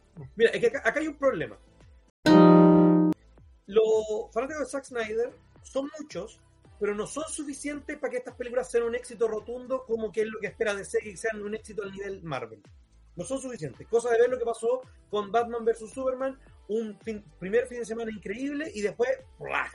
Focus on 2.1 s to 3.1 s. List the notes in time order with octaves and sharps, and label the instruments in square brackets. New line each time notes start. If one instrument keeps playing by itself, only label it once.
[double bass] F3 G3 [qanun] D#4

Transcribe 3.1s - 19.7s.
Los fanáticos de Zack Snyder son muchos, pero no son suficientes para que estas películas sean un éxito rotundo como que es lo que espera de ser y sean un éxito al nivel Marvel. No son suficientes. Cosa de ver lo que pasó con Batman vs. Superman, un fin- primer fin de semana increíble y después.